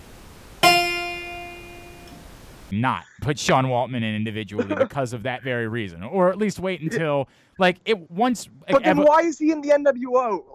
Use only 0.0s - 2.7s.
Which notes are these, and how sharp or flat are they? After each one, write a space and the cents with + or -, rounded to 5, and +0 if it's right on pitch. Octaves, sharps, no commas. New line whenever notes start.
F4 -5 F5 +0